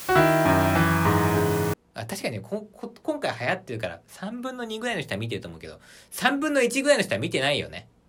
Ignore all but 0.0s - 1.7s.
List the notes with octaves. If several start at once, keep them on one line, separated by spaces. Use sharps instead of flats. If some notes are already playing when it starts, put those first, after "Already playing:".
F#4
D#3 E4
F#2
E3
G#2
C#3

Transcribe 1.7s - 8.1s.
あ確かにねここ、今回流行ってるから3分の2ぐらいの人は見てると思うけど、3分の1ぐらいの人は見てないよね。